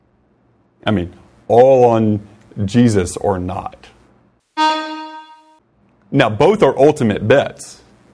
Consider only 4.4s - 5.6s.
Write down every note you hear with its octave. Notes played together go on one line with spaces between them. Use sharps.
D#4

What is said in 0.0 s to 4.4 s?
I mean, all on Jesus or not.